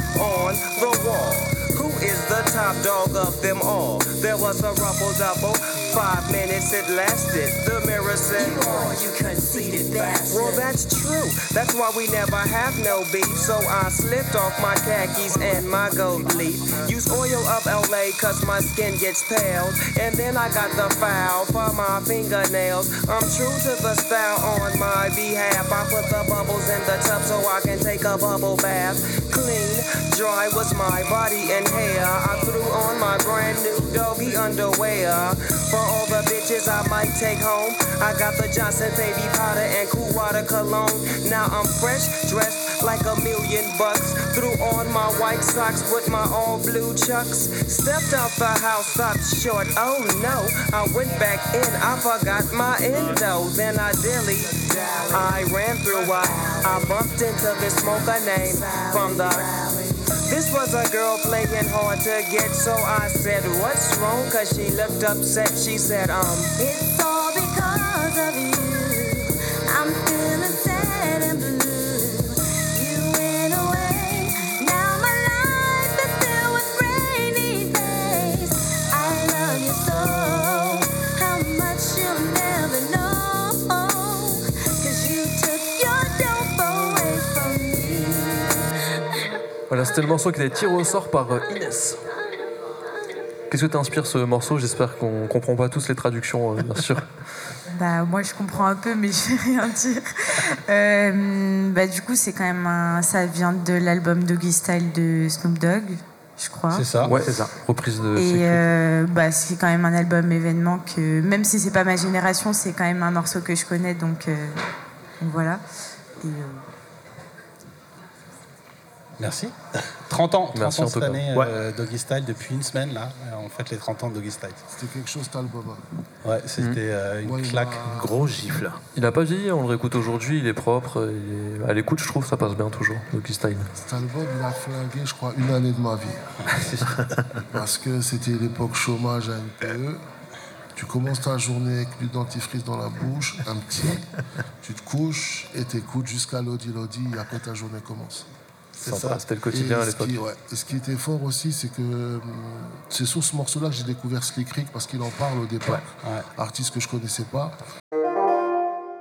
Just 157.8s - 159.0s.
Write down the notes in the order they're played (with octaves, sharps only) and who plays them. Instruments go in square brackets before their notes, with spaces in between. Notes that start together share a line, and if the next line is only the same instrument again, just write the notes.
[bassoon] D#3
F4
G3
F4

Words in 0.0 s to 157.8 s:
on the wall. Who is the top dog of them all? There was a ruffle double. Five minutes it lasted. The mirror said, Oh, you conceited bastard. Well, that's true. That's why we never have no beef. So I slipped off my khakis and my gold leaf. Use oil of LA cause my skin gets pale. And then I got the foul for my fingernails. I'm true to the style on my behalf. I put the bubbles in the tub so I can take a bubble bath. Clean, dry was my body and hair. I threw on my brand new doggy underwear. For all the bitches I might take home. I got the Johnson baby powder and cool water cologne. Now I'm fresh, dressed like a million bucks. Threw on my white socks with my all blue chucks. Stepped out the house, stopped short. Oh no, I went back in, I forgot my endo. Then I dilly, I ran through I, I bumped into this smoker name from the. This was a girl playing hard to get, so I said, What's wrong? Cause she looked upset. She said, Um, It's all because of you. Voilà, c'était le morceau qui a été tiré au sort par euh, Inès. Qu'est-ce que t'inspire ce morceau? J'espère qu'on comprend pas tous les traductions, euh, bien sûr. Bah, moi, je comprends un peu, mais je vais rien dire. Euh, bah, du coup, c'est quand même un... Ça vient de l'album Doggy Style de Snoop Dogg, je crois. C'est ça Ouais, c'est ça. Reprise de. Et euh, bah, c'est quand même un album événement que, même si c'est pas ma génération, c'est quand même un morceau que je connais, donc, euh, donc voilà. Et, euh, Merci. 30 ans, 30 Merci, ans en cette tout cas. année, Ouais. euh, Doggy Style, depuis une semaine, là, euh, on fête les 30 ans de Doggy Style. C'était quelque chose, cet album. Ouais, c'était euh, une claque. Gros gifle. Il a pas vieilli, on le réécoute aujourd'hui, il est propre. il est- À l'écoute, je trouve, ça passe bien toujours, Doggy Style. Cet album, il a flingué, je crois, une année de ma vie. Parce que c'était l'époque chômage à NPE. Tu commences ta journée avec du dentifrice dans la bouche, un petit, tu te couches et t'écoutes jusqu'à Lodi Lodi et après ta journée commence. C'est Sympa, ça. c'était le quotidien Et à ce l'époque. qui- ouais. Et ce qui était fort aussi, c'est que hum, c'est sur ce morceau-là que j'ai découvert Slick Rick parce qu'il en parle au départ. Artiste que je connaissais pas.